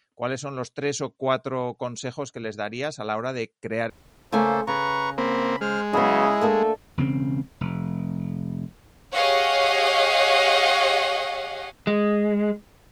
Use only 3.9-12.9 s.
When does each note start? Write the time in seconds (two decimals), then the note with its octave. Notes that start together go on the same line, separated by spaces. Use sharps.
4.32 C#3 A3 A#3 A4 C5 G#5
4.67 C#3 B4 A#5 C#6
5.18 A#3 C4 B5
5.61 G#3 C5 F6
5.93 C#3 F#3 B3 E4 G#4 D#5
6.41 A3 A#3 D4 A4
6.97 E1 C#3 C4
7.61 F1
9.13 G4 G#4 C#5 D#5 F5 F#5
11.87 G#3